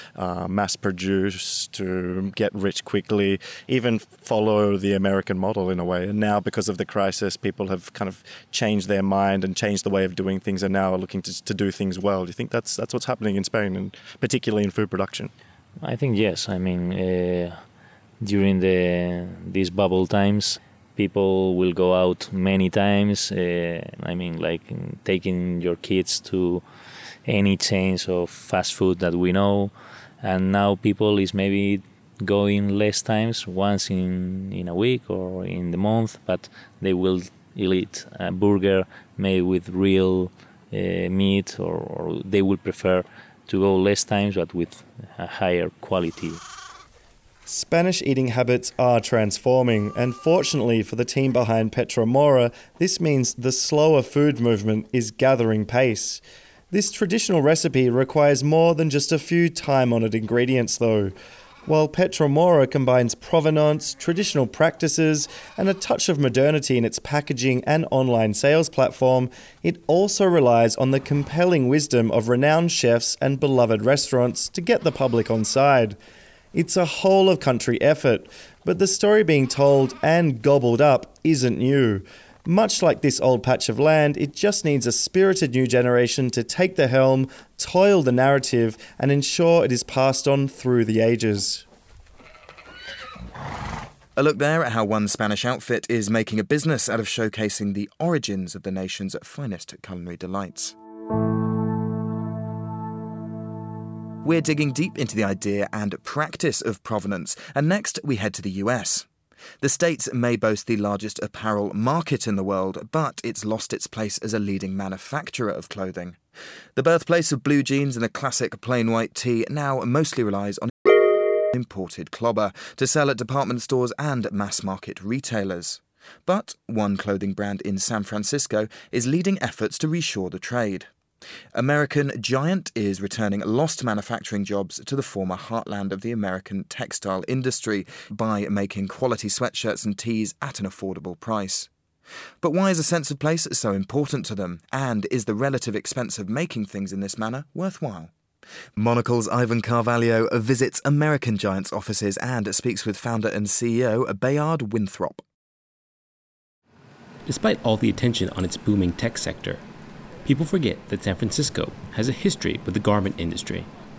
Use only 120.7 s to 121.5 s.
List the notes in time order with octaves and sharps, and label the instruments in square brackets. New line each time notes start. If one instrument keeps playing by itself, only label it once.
[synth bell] F#4 G#4 A#4 D#5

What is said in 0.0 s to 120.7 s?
uh, mass produce, to get rich quickly, even follow the American model in a way. And now, because of the crisis, people have kind of changed their mind and changed the way of doing things, and now are looking to, to do things well. Do you think that's that's what's happening in Spain, and particularly in food production? I think yes. I mean. Uh, during the these bubble times, people will go out many times. Uh, I mean, like taking your kids to any chains of fast food that we know, and now people is maybe going less times, once in in a week or in the month, but they will eat a burger made with real uh, meat, or, or they will prefer to go less times but with a higher quality. Spanish eating habits are transforming, and fortunately for the team behind Petra Mora, this means the slower food movement is gathering pace. This traditional recipe requires more than just a few time honoured ingredients, though. While Petra Mora combines provenance, traditional practices, and a touch of modernity in its packaging and online sales platform, it also relies on the compelling wisdom of renowned chefs and beloved restaurants to get the public on side. It's a whole of country effort, but the story being told and gobbled up isn't new. Much like this old patch of land, it just needs a spirited new generation to take the helm, toil the narrative, and ensure it is passed on through the ages. A look there at how one Spanish outfit is making a business out of showcasing the origins of the nation's finest culinary delights. We're digging deep into the idea and practice of provenance, and next we head to the US. The States may boast the largest apparel market in the world, but it's lost its place as a leading manufacturer of clothing. The birthplace of blue jeans and the classic plain white tee now mostly relies on